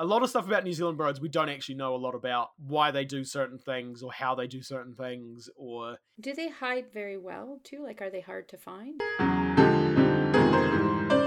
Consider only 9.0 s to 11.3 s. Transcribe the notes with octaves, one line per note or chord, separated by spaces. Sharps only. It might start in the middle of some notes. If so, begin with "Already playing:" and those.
Already playing: G#4 A#4
E2 C#3 F#3
D3 F3 G#3 G4 A4
F2 D3 G3 C4 D#4
F2 C3 D#3 G#3 B3 G#4 A#4
A#4 C5
G#2 E3 G3
C#3 C5 D5